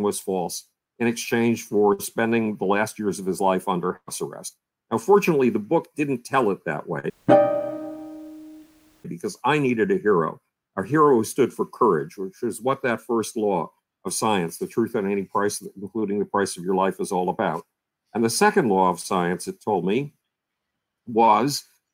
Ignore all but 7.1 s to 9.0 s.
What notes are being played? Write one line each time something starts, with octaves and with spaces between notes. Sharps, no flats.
D#4 D5 D#5 F#5 G5